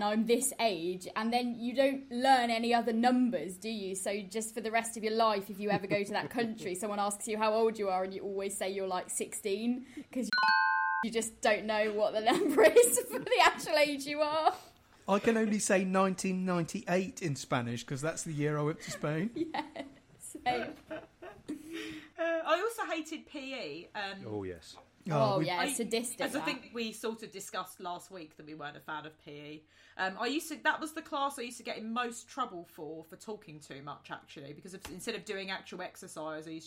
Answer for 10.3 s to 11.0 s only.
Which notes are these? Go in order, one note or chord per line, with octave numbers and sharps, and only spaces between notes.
F#6
C6
A5
G6